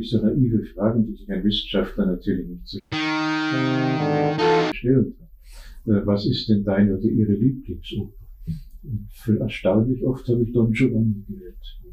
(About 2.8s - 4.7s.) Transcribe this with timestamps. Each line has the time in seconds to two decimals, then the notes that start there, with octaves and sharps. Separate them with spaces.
2.93 D#3
3.51 C3
3.97 G#2 B2 D3
4.39 E3 D#4 F4 F#4 A4